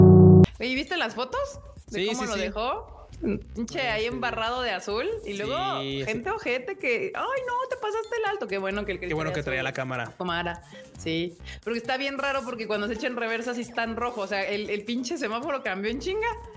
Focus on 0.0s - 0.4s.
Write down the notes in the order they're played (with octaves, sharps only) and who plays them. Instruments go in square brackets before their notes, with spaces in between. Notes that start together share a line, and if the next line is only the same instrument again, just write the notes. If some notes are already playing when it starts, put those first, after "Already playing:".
Already playing: [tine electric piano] G2 D#3 F#3 F#4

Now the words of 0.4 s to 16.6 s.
Oye, ¿viste las fotos? De Sí, cómo sí, lo sí. dejó. Pinche ahí embarrado de azul y luego Sí, gente ojete que, ay no, te pasaste el alto. Qué bueno que el Qué bueno que traía azul. la cámara. Cámara. Sí, porque está bien raro porque cuando se echa en reversa sí está en rojo. O sea, el, el pinche semáforo cambió en chinga.